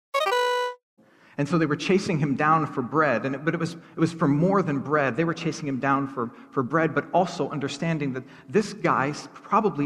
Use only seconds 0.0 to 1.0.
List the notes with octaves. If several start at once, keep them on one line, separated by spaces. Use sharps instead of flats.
C#5
D#5
G4
B4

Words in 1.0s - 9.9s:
And so they were chasing him down for bread. And it, but it was, it was for more than bread. They were chasing him down for, for bread, but also understanding that this guy probably